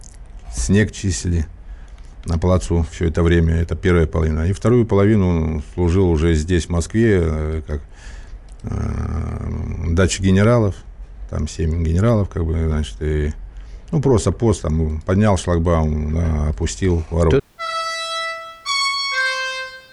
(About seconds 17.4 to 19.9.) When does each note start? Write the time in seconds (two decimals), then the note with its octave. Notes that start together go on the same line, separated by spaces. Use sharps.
17.61 E5
18.66 C#6
19.13 C5